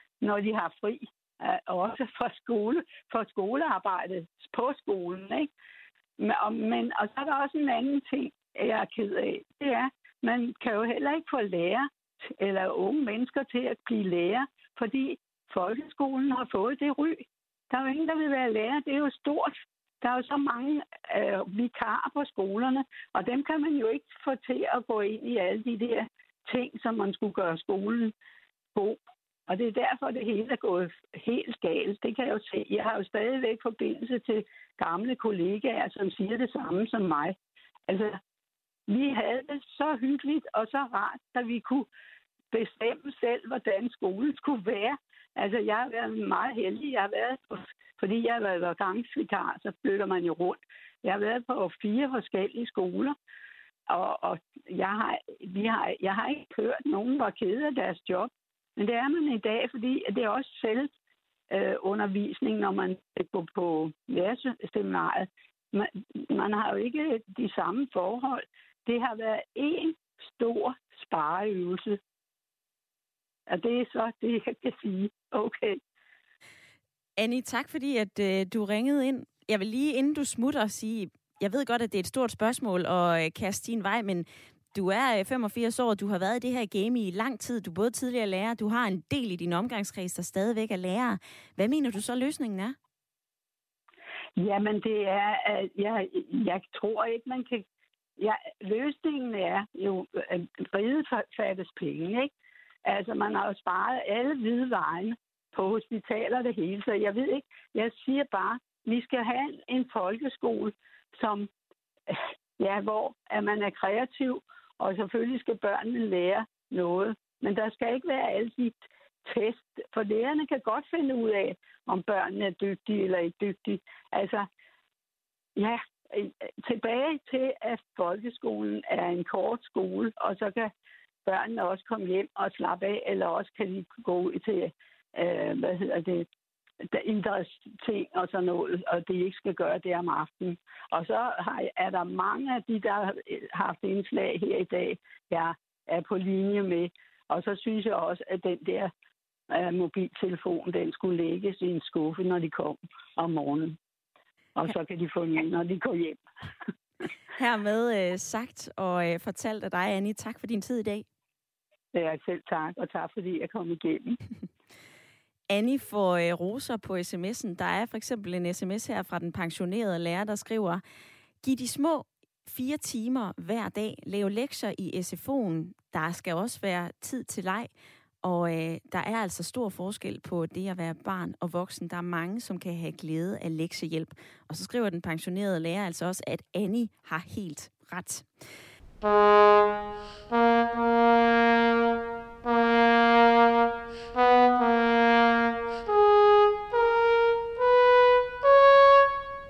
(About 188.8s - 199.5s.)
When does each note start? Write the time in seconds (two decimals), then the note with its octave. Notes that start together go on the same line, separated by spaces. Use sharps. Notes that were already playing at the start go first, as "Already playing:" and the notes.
189.04 G#3
190.32 A#3
190.75 A#3
192.47 A#3
194.16 B3
194.60 A#3
195.88 G#4
196.74 A#4
197.59 B4
198.44 C#5